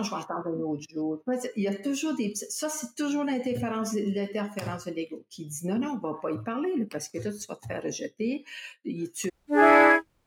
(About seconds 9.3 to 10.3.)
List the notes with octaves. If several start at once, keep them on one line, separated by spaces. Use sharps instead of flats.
D4 E4 G#4